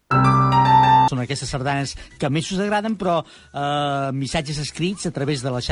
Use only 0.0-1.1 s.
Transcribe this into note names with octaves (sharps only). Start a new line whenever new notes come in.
C2 C3 G3 E6
D6
A#5
A5
A5